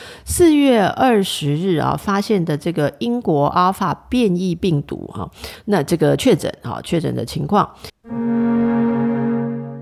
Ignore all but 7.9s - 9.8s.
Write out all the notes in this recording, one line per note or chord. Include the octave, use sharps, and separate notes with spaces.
C#3 A#3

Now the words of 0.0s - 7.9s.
四月二十日啊发现的这个英国阿尔法变异病毒哈，那这个确诊啊确诊的情况，